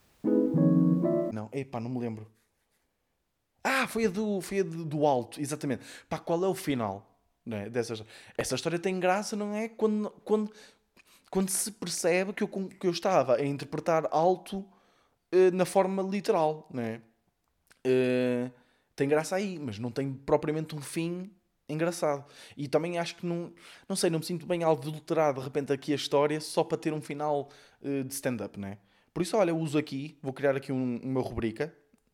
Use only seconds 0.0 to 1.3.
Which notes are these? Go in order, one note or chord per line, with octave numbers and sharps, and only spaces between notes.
A3 C4 D#4 E4 G#4 B4
D#3 F3 A#3 C4 D#4 C#5
A#3 E4 F4 D5 E5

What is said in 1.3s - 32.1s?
Não, epá, não me lembro. Ah, foi a do, foi a do, alto, exatamente. Pá, qual é o final não é, dessa Essa história tem graça, não é? Quando, quando, quando se percebe que eu, que eu estava a interpretar alto uh, na forma literal, não é? Uh, tem graça aí, mas não tem propriamente um fim engraçado. E também acho que não, não sei, não me sinto bem adulterado de repente aqui a história só para ter um final uh, de stand-up, né? Por isso, olha, eu uso aqui, vou criar aqui um, uma rubrica